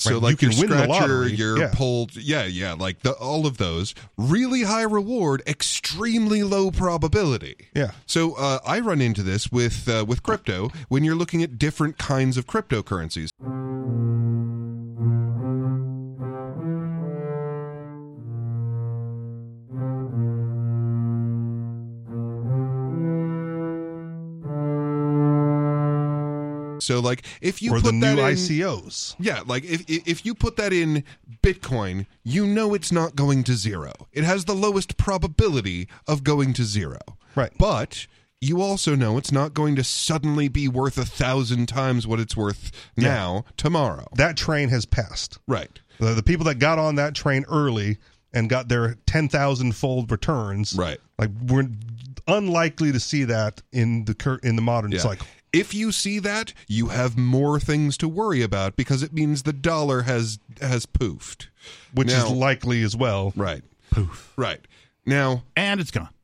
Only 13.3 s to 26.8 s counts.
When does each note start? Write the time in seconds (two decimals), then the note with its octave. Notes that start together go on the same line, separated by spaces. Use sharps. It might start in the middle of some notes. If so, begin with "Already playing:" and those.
13.42 C3
13.83 A#2
15.01 A#2
15.39 C3
16.18 C3
16.58 E3
16.98 D3
18.15 A#2
19.72 C3
20.11 A#2
20.51 A#2
22.08 A#2
22.47 C3
22.87 E3
24.44 D3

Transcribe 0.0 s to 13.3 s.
So Right, like you your can win the scratcher, lottery, your yeah. pulled yeah, yeah, like the all of those. Really high reward, extremely low probability. Yeah. So uh, I run into this with uh, with crypto when you're looking at different kinds of cryptocurrencies.